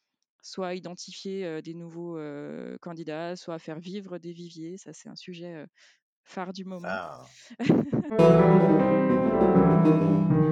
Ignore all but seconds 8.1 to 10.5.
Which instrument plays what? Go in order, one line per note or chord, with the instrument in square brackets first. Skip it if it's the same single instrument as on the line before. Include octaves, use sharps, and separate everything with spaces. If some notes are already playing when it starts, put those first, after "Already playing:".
Already playing: [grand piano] A3
[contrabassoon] E3 [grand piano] F#3
[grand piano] E3
G3
[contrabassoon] F#3
E3
[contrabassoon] D#3 [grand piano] D#4
[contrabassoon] C3 [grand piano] C4
[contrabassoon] B2 [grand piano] C4
[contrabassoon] A2 [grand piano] A3
[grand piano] G3
[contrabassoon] A2 [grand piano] F#3
[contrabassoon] F#2 [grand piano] E3
[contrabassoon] G2
D#3
G2
[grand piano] D#3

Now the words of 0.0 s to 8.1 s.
soit à identifier des nouveaux candidats, soit à faire vivre des viviers. Ça, c'est un sujet phare du moment. Ah.